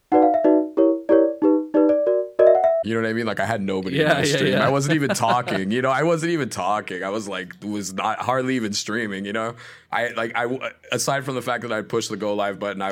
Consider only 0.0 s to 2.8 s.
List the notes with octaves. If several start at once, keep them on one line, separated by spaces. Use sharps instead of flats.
D#4 F#4 B4 D5 F#5
F5
E5
D#4 F#4 B4 D5
E4 G4 A#4 C#5
E4 G4 A#4 C#5 D5
D#4 G4 B4
D#4 G4 B4 D5
D5
F#4 A#4 D5
F#4 A#4 D5 D#5
E5
F#5
E5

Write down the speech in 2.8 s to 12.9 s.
You know what I mean? Like I had nobody Yeah, in my yeah, stream. yeah. I wasn't even talking. You know, I wasn't even talking. I was like was not hardly even streaming. You know, I like I aside from the fact that I pushed the go live button, I